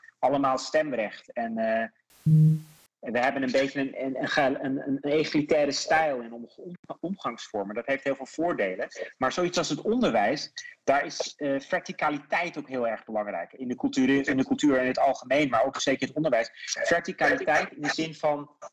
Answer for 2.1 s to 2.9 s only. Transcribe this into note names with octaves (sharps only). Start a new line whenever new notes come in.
D#3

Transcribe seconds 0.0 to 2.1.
allemaal stemrecht en uh,